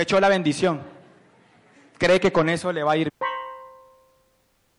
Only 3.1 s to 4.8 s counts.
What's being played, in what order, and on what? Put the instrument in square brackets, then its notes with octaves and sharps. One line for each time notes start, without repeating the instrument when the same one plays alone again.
[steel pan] C5 A#5 B5 C#6